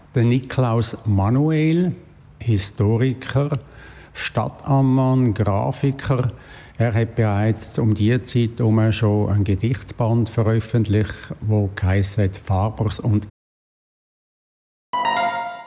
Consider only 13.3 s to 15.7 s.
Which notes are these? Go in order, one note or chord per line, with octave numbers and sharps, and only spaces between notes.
B5
A#5
F5